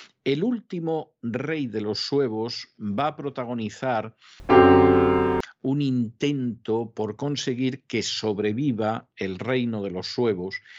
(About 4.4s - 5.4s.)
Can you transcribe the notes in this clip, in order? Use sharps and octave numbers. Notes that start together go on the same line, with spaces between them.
F#2 D3 F#3 C4 G4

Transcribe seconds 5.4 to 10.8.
un intento por conseguir que sobreviva el reino de los suevos